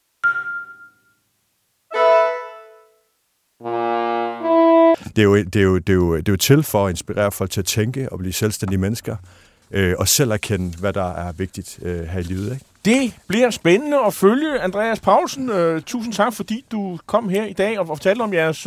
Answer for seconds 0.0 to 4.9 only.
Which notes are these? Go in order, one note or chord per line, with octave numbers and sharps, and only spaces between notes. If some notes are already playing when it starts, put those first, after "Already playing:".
F6
A4 B4 E5
A#2
E4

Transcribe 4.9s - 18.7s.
Det er, jo, det, er jo, det, er jo, det er jo til for at inspirere folk til at tænke og blive selvstændige mennesker, øh, og selv erkende, hvad der er vigtigt øh, her i livet. Ikke? Det bliver spændende at følge. Andreas Paulsen, øh, tusind tak, fordi du kom her i dag og fortalte om jeres